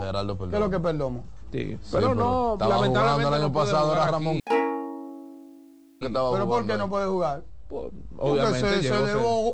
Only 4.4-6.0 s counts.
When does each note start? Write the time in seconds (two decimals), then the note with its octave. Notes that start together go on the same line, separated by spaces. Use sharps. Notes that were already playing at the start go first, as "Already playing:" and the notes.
4.47 G#5
4.50 C#4 E4 A#4 A#5